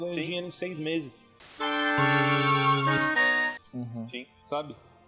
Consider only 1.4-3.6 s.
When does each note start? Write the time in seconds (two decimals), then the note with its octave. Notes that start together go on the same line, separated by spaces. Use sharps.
1.61 D4 A4 G5 C6
1.98 C#3 C#6 F6
2.87 C#4 D#4
3.16 B3 D#4 C#5 A#5